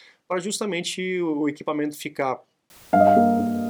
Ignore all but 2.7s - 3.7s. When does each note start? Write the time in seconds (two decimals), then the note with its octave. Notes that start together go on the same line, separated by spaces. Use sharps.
2.93 G2 F5
3.00 D#5
3.07 F5
3.16 A#3
3.40 A#3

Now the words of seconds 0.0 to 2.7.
para justamente o equipamento ficar